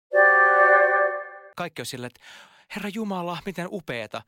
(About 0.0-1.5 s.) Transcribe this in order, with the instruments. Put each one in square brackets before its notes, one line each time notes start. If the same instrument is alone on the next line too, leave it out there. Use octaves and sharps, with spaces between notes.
[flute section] F#4 G4 C5 D5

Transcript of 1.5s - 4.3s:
Kaikki on sille, että Herra Jumala, miten upeeta.